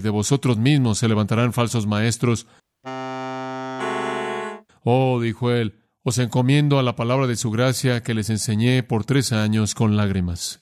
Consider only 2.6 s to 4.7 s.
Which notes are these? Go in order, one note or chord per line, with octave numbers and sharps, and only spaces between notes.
C3
G#3 A3 F#4